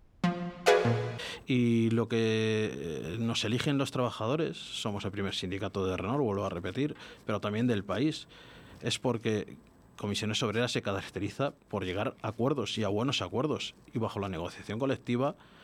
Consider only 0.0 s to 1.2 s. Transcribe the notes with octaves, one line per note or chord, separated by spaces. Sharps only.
F3
F#4 G#4 B4 D5 D#5 F5
A#2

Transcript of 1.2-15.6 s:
Y lo que eh, nos eligen los trabajadores, somos el primer sindicato de Renault, vuelvo a repetir, pero también del país, es porque Comisiones Obreras se caracteriza por llegar a acuerdos y a buenos acuerdos. Y bajo la negociación colectiva